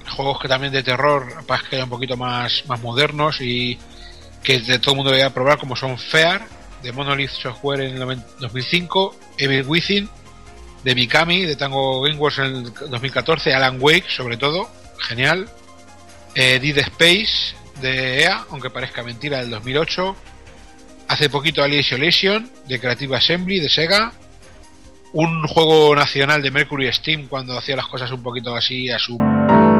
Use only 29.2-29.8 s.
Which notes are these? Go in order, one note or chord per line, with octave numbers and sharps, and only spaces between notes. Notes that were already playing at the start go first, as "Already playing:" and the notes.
Already playing: G2 D3 A3 C4
G2 E3 A3 A#5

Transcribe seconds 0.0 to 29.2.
juegos que también de terror, para que un poquito más, más modernos y que de todo el mundo debería probar, como son Fear, de Monolith Software en el noven- 2005, Evil Within, de Mikami, de Tango Gameworks en el 2014, Alan Wake, sobre todo, genial. Eh, Dead Space, de EA, aunque parezca mentira, del 2008. Hace poquito Alien Isolation, de Creative Assembly, de Sega. un juego nacional de Mercury Steam cuando hacía las cosas un poquito así a su